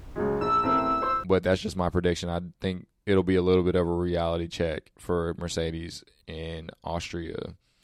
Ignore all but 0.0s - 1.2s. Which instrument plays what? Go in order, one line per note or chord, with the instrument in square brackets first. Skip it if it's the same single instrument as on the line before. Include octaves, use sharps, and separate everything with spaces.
[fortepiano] C#2 F#3 G#3
[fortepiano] A#1 [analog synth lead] E6
[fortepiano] A1 C4 A#4
C5 C6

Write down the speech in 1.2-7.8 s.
But that's just my prediction. I think it'll be a little bit of a reality check for Mercedes in Austria.